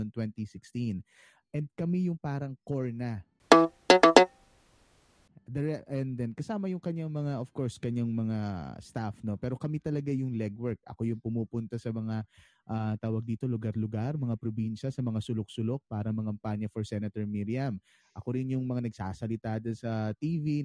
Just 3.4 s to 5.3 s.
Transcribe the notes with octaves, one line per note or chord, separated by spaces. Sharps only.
E3
F#3
E3
F#3